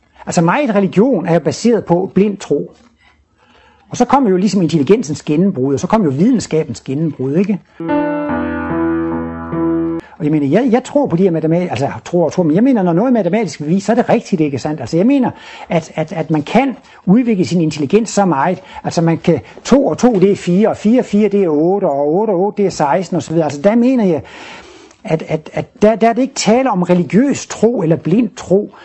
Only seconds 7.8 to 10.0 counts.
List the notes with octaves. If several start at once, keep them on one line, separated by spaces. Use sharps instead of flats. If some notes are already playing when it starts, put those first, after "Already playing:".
Already playing: E3
D4
E2
E3
E2
E3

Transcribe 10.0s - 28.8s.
Og jeg mener, jeg, jeg tror på de her matematik, altså jeg tror og tror, men jeg mener, når noget er matematisk bevis, så er det rigtigt, ikke sandt? Altså jeg mener, at, at, at man kan udvikle sin intelligens så meget, altså man kan, 2 og 2 det er 4, og 4 og 4 det er 8, og 8 og 8 det er 16 osv. Altså der mener jeg, at, at, at der, der er det ikke tale om religiøs tro eller blind tro,